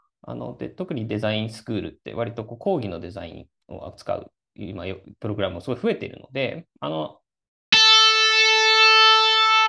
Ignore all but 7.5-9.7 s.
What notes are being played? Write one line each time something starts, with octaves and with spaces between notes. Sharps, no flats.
A4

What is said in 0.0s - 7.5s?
あので特にデザインスクールって割とこう講義のデザインを扱う今、プログラムもすごい増えているので、あの、